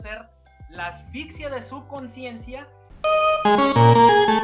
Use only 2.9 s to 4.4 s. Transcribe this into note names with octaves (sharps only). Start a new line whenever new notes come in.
D#5
G#3
C#4
A#2
A#3
G#4
A3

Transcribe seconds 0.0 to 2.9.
ser, la asfixia de su conciencia